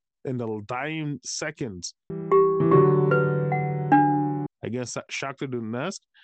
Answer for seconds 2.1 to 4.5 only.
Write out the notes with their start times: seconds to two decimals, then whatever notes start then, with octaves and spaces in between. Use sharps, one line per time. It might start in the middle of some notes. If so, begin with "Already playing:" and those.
Already playing: E3 G3
2.32 G4
2.60 E3
2.71 D3 F#3 G4
3.11 B4
3.52 F#5
3.92 D4